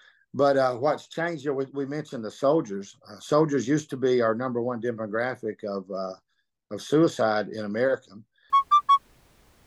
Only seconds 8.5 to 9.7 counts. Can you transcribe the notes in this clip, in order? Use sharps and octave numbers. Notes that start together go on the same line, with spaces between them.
C#6
D6
C#6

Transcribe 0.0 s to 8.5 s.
But uh, what's changed here, we, we mentioned the soldiers. Uh, soldiers used to be our number one demographic of uh, of suicide in America,